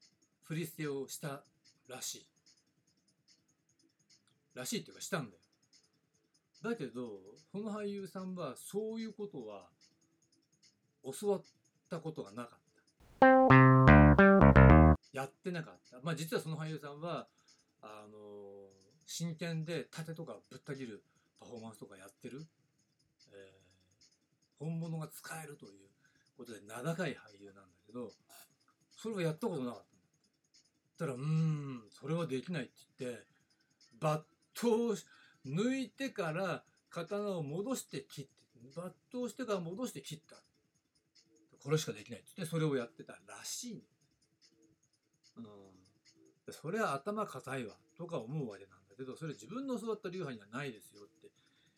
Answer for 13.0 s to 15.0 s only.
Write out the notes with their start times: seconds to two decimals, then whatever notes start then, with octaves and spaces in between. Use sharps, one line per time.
13.22 C4
13.50 C3
13.88 D2
14.19 G3
14.41 C#2
14.56 C2
14.70 D#2